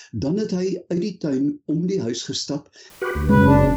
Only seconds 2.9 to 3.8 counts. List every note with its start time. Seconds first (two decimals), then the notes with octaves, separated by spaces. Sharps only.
3.02 F#4 G4 B4
3.15 D2
3.29 F#2 C#3 G#3 C#4 B4
3.45 F#1 D4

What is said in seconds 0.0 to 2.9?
Dan het hy uit die tuin om die huis gestap